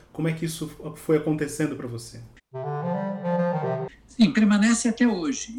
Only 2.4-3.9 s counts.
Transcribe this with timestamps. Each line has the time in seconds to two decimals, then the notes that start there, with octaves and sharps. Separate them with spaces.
2.54 C3
2.64 D3
2.83 F3
2.94 G3
3.23 F3
3.38 F3
3.52 D#3
3.63 C3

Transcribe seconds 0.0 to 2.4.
Como é que isso foi acontecendo para você?